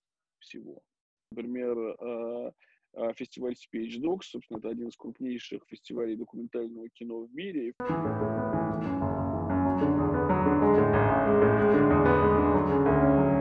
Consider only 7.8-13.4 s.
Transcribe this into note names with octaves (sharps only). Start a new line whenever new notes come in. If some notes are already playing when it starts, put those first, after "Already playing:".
Already playing: B3
E3
A2
A2
B3
E3
E3
F#2
F#1
F#1
E3
F#2
F#3
D3
E2
B3
F#3
D3
G#3
A2
A1
A1
G#3
A2
G#3
D3
E2
B3
G#3
D3
F#3
C#3
D2
C#4
F#3